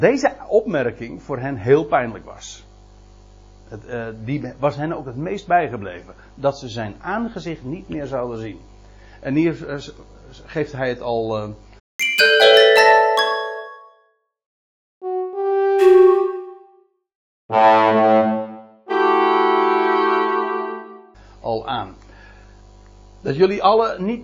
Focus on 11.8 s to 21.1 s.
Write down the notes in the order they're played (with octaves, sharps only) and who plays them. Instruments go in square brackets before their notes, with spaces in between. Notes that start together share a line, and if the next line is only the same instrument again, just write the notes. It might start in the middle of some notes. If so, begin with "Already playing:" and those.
[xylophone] C7 D7 F#7
A4 D5 F#6 G6 D#7 F#7
A4 B4 C#5 E5 G5
A6 B6
D5 E5 A5 E6 A6 A#6
C#6 G#6
[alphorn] F#4
G4
[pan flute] F#4
[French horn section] A2
A2
[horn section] A3 E4 F#4 G4